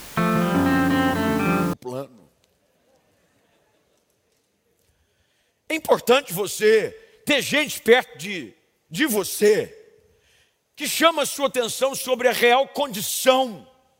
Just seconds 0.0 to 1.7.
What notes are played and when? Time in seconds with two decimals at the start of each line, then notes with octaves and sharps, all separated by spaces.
0.17 F3 A3
0.35 F3
0.42 G3
0.54 F#2
0.66 C4
0.72 D3
0.90 F#2 C4
1.09 F#2
1.15 A3
1.27 D3
1.39 G3
1.46 F3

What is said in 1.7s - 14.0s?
plano. É importante você ter gente perto de, de você que chama a sua atenção sobre a real condição